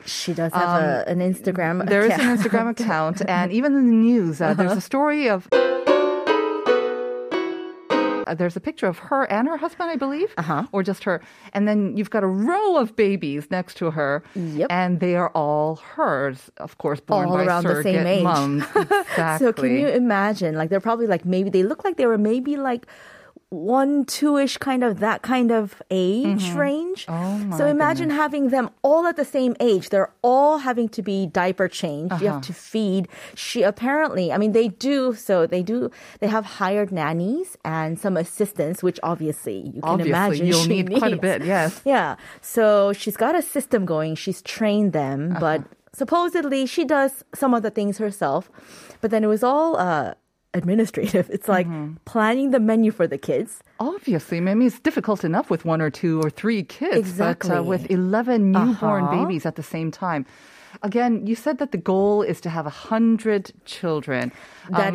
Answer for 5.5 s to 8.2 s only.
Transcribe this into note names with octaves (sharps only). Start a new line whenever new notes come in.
C4 F4 B4 C5
D4 F4 F#4 C#5
D#4 G#4 A4 B5
B3 F#4 A4 B4
E4 F#4
G#3 B3 C4 D#4 G#4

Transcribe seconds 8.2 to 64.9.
uh, there's a picture of her and her husband, I believe, uh-huh. or just her, and then you've got a row of babies next to her, Yep. and they are all hers, of course, born All by around the same age. moms. Exactly. So can you imagine? Like they're probably like maybe they look like they were maybe like one, two ish kind of that kind of age range. Oh, my so imagine having them all at the same age. They're all having to be diaper changed. You have Uh-huh. to feed. She apparently, I mean, they do. So they do. They have hired nannies and some assistants, which obviously you can Obviously, imagine you'll she need quite a needs. bit. Yes. Yeah. So she's got a system going. She's trained them, Uh-huh. but supposedly she does some of the things herself. But then it was all uh, administrative. It's like Mm-hmm. planning the menu for the kids. Obviously, maybe it's difficult enough with one or two or three kids, but uh, with 11 newborn Uh-huh. babies at the same time. Again, you said that the goal is to have 100 children. That